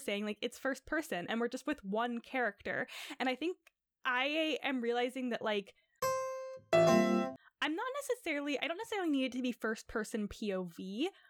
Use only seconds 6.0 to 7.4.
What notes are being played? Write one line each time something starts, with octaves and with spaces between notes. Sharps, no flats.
C5
A1 F4 E5
G3 A#3 C4 F4